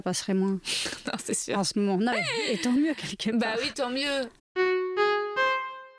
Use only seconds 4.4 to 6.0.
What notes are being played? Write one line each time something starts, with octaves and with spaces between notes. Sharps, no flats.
F#4
G#4
C5